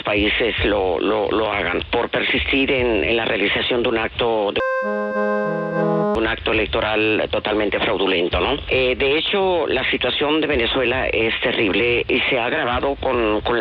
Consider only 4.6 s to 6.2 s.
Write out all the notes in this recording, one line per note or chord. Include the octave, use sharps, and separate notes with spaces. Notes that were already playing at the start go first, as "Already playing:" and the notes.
Already playing: C5
G#3
G#3
E3
G#3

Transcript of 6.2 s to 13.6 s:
un acto electoral totalmente fraudulento, ¿no? Eh, de hecho, la situación de Venezuela es terrible y se ha agravado con, con